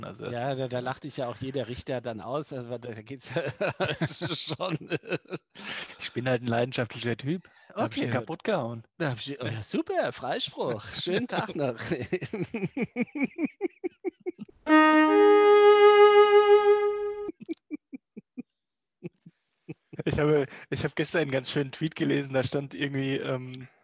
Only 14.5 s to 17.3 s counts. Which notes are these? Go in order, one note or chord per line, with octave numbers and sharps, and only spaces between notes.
D#4
G#4